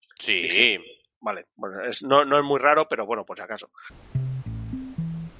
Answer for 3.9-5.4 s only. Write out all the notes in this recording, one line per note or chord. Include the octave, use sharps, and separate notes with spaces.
C3
A1
C4
E3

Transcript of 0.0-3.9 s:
Sí. Dixit. Vale, bueno, es, no, no es muy raro, pero bueno, por si acaso.